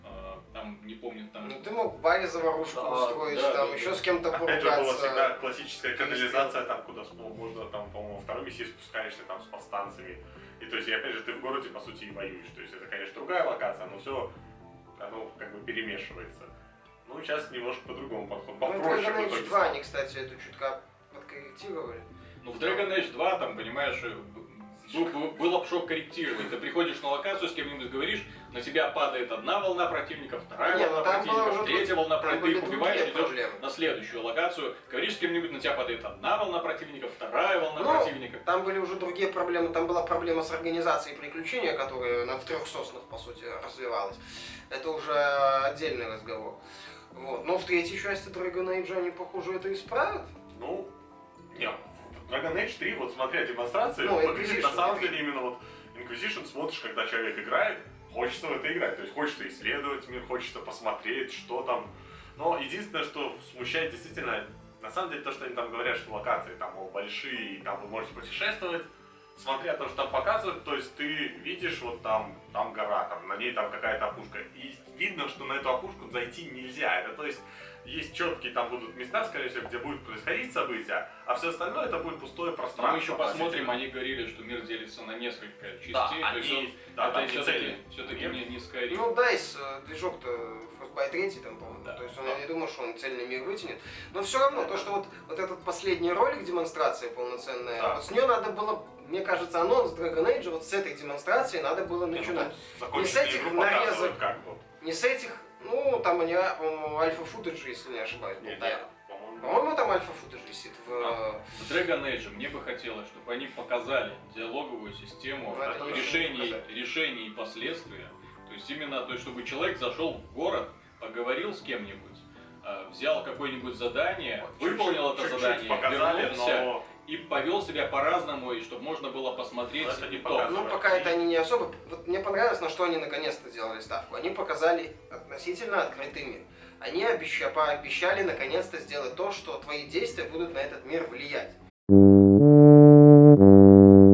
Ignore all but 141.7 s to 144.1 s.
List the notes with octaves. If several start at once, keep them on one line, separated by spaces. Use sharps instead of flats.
G2
D3
G2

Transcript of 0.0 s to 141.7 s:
Там, не помню, там... Ну, ты мог в баре заварушку Да, устроить, да, там да, еще да. с кем-то Опять же, была всегда поругаться. классическая канализация, там, куда можно, там, по-моему, во второй миссии спускаешься, там, с подстанциями. И, то есть, и, опять же, ты в городе, по сути, и воюешь. То есть, это, конечно, другая локация, но все, оно, как бы, перемешивается. Ну, сейчас немножко по-другому подход, Ну, попроще Dragon в Age итоге 2 стал. они, кстати, эту чутка подкорректировали. Ну, в Dragon Age 2, там, понимаешь, э, б- был, был шок корректировать. Ты приходишь на локацию, с кем-нибудь говоришь, на тебя падает одна волна противников, вторая Не, волна ну было противников, третья волна противников. были Ты их убиваешь, идешь проблемы. на следующую локацию, говоришь с кем-нибудь, на тебя падает одна волна противников, вторая волна Ну, противников. Там были уже другие проблемы. Там была проблема с организацией приключения, которая на трех соснах, по сути, развивалась. Это уже отдельный разговор. Вот. Но в третьей части Dragon Age они, похоже, это исправят. Ну, не, в Dragon Age 3, вот смотря демонстрации, Ну, выглядит на самом деле именно вот Inquisition смотришь, когда человек играет, хочется в это играть. То есть хочется исследовать мир, хочется посмотреть, что там. Но единственное, что смущает действительно, на самом деле то, что они там говорят, что локации там мол, большие, и там вы можете путешествовать, смотря то, что там показывают, то есть ты видишь вот там, там гора, там на ней там какая-то опушка, и видно, что на эту опушку зайти нельзя. Это то есть есть четкие там будут места, скорее всего, где будет происходить события, а все остальное это будет пустое пространство. мы еще посмотрим, они говорили, что мир делится на несколько частей. Да, то есть он- они, да, это не все-таки, все-таки не, не Skyrim. Ну, DICE, э, движок-то Frostbite 3, там, по-моему. Да. То есть он, я не думаю, что он цельный мир вытянет. Но все равно, то, что вот, вот этот последний ролик, демонстрация полноценная, Да. вот с нее надо было, мне кажется, анонс Dragon Age, вот с этой демонстрации надо было Не, ну, начинать. тут закончить Не с этих нарезок. как бы. Не с этих, ну, там они, по-моему, альфа-футажи, если не ошибаюсь, был, Нет, да. нет, по-моему. Там альфа-футаж висит в... А. В Dragon Age мне бы хотелось, чтобы они показали диалоговую систему Ну, решений, решений и последствия. То есть именно, то есть, чтобы человек зашел в город, поговорил с кем-нибудь, э, взял какое-нибудь задание, Вот, выполнил чуть-чуть- это чуть-чуть задание, показали, вернулся но и повел себя по-разному, и чтобы можно было посмотреть Но это не показывает. Ну, пока это они не особо... Вот мне понравилось, на что они наконец-то сделали ставку. Они показали относительно открытый мир. Они обеща- пообещали наконец-то сделать то, что твои действия будут на этот мир влиять.